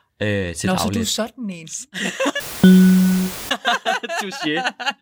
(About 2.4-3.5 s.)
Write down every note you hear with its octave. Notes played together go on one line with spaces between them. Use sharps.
F#3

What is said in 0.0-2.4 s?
øh, til Nå, så du er dagligt. sådan en.